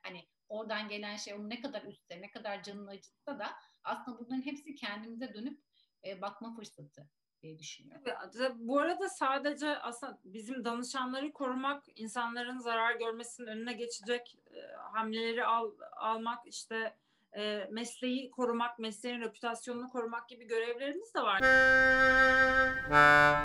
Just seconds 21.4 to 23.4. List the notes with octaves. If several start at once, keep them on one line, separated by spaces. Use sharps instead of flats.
C4
D3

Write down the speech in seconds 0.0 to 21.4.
Hani oradan gelen şey onu ne kadar üstte, ne kadar canını acıtsa da aslında bunların hepsi kendimize dönüp e, bakma fırsatı diye düşünüyorum. Bu arada sadece aslında bizim danışanları korumak, insanların zarar görmesinin önüne geçecek e, hamleleri al, almak, işte e, mesleği korumak, mesleğin reputasyonunu korumak gibi görevlerimiz de var.